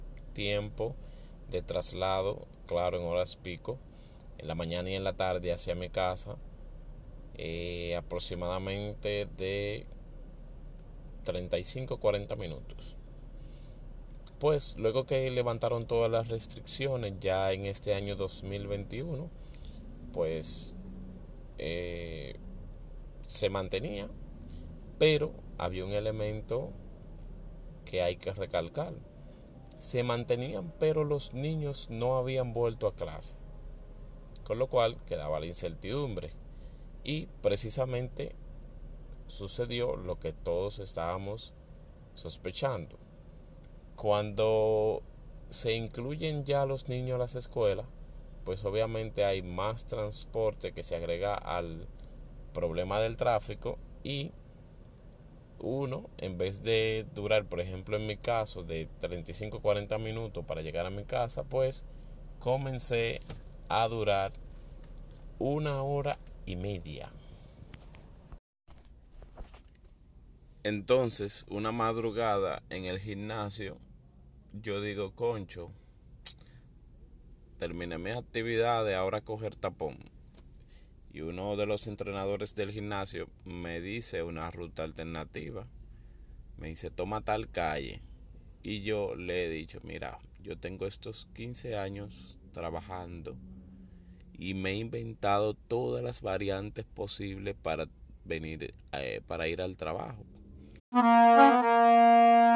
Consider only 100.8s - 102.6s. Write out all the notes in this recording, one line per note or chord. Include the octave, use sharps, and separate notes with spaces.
B3
A#3
C#4
B3
A#3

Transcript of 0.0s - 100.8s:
tiempo de traslado, claro, en horas pico, en la mañana y en la tarde hacia mi casa eh, aproximadamente de 35-40 minutos. Pues luego que levantaron todas las restricciones ya en este año 2021, pues eh, se mantenía, pero había un elemento que hay que recalcar. Se mantenían, pero los niños no habían vuelto a clase con lo cual quedaba la incertidumbre. Y precisamente sucedió lo que todos estábamos sospechando. Cuando se incluyen ya los niños a las escuelas, pues obviamente hay más transporte que se agrega al problema del tráfico y uno, en vez de durar, por ejemplo, en mi caso, de 35-40 minutos para llegar a mi casa, pues comencé a durar una hora y media. Entonces, una madrugada en el gimnasio, yo digo, concho, terminé mis actividades, ahora coger tapón. Y uno de los entrenadores del gimnasio me dice una ruta alternativa. Me dice, toma tal calle. Y yo le he dicho, mira, yo tengo estos 15 años trabajando y me he inventado todas las variantes posibles para venir eh, para ir al trabajo.